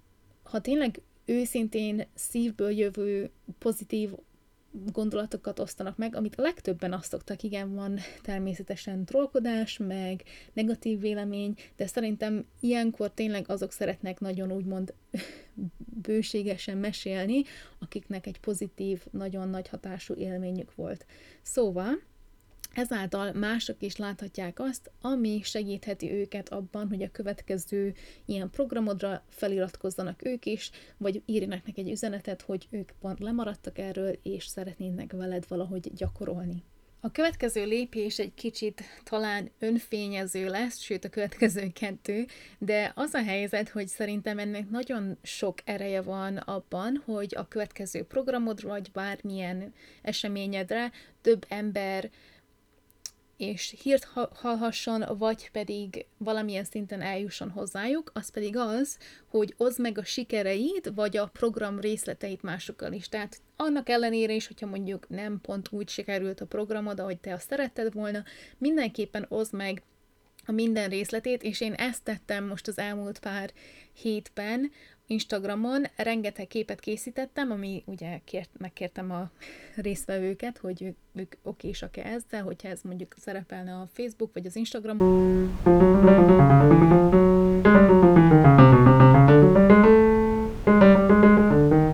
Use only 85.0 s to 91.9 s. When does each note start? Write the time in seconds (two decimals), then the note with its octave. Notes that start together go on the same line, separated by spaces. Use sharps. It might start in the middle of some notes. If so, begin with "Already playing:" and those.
Already playing: F#3
85.66 F3
85.80 F#3
85.94 G3
86.03 F#3
86.07 G3
86.18 F3
86.28 F#3
86.39 C#3
86.50 C#3
86.60 D3
86.71 E3
86.81 E3
86.91 F3
87.12 F#3
87.65 G#3
87.75 G3
87.89 F#3
88.02 F3
88.16 E3
88.31 D#3
88.44 C#3
88.58 C3
88.72 B2
88.86 C3
89.00 C3
89.14 C#3
89.28 D3
89.42 F#3
89.55 G3
89.70 G#3
89.84 A3
90.67 G#3
90.81 G3
90.95 G3
91.09 G#3
91.23 G#3
91.37 G#3
91.50 D3
91.71 D#3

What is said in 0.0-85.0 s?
ha tényleg őszintén szívből jövő pozitív gondolatokat osztanak meg, amit a legtöbben azt szoktak, igen, van természetesen trollkodás, meg negatív vélemény, de szerintem ilyenkor tényleg azok szeretnek nagyon úgymond bőségesen mesélni, akiknek egy pozitív, nagyon nagy hatású élményük volt. Szóval, Ezáltal mások is láthatják azt, ami segítheti őket abban, hogy a következő ilyen programodra feliratkozzanak ők is, vagy írjanak neki egy üzenetet, hogy ők pont lemaradtak erről, és szeretnének veled valahogy gyakorolni. A következő lépés egy kicsit talán önfényező lesz, sőt a következő kettő, de az a helyzet, hogy szerintem ennek nagyon sok ereje van abban, hogy a következő programodra, vagy bármilyen eseményedre több ember és hírt hallhasson, vagy pedig valamilyen szinten eljusson hozzájuk, az pedig az, hogy oszd meg a sikereid, vagy a program részleteit másokkal is. Tehát annak ellenére is, hogyha mondjuk nem pont úgy sikerült a programod, ahogy te azt szeretted volna, mindenképpen oszd meg a minden részletét, és én ezt tettem most az elmúlt pár hétben, Instagramon rengeteg képet készítettem, ami ugye kért, megkértem a résztvevőket, hogy ők, ők okésak-e ezzel, hogyha ez mondjuk szerepelne a Facebook vagy az Instagram